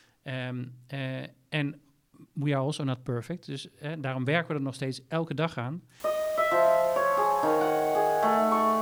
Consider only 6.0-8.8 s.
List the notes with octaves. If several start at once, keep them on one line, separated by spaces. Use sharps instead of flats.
D#5
E5
F3
C#5
G#4
D#3
F#5
G#4
A3
C#6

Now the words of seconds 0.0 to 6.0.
Um, en we are also not perfect. Dus hè, daarom werken we er nog steeds elke dag aan.